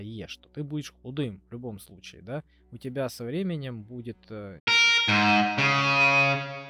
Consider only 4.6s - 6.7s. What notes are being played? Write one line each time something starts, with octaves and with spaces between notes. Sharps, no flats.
A#4
G#2
C#3